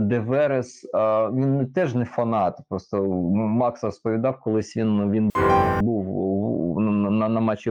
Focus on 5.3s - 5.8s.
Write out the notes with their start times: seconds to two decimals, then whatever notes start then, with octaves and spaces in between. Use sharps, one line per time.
5.35 G1 F2 C3 E3 C6
5.50 G5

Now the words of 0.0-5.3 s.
Де Верес він теж не фанат. Просто Макс розповідав, колись він він